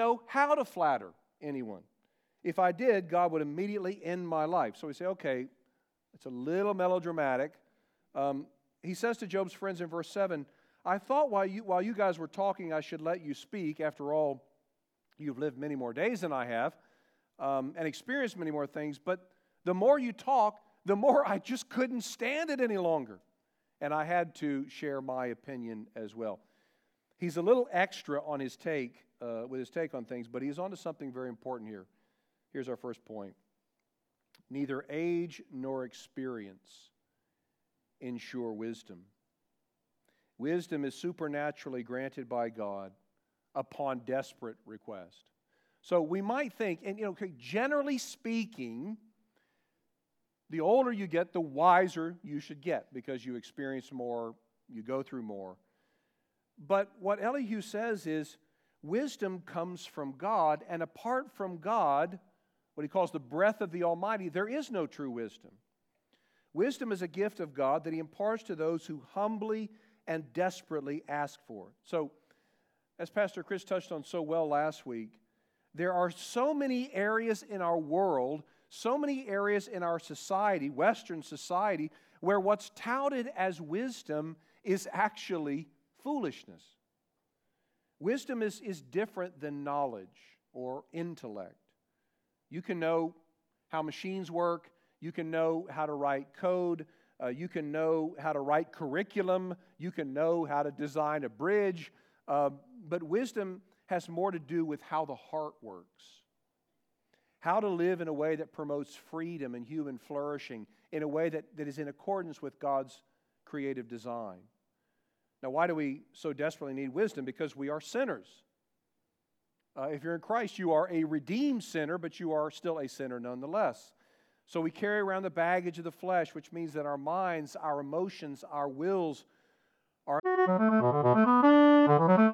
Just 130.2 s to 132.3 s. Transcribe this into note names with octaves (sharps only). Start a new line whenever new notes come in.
F#4
F#4
F#3
A3
A3
B2
D3
B2
A3
B3
D4
D3
E3
F#3
A3